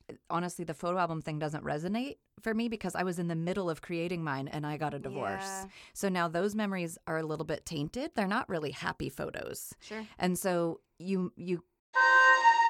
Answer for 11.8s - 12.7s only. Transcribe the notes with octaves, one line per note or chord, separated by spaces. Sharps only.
C5 A#5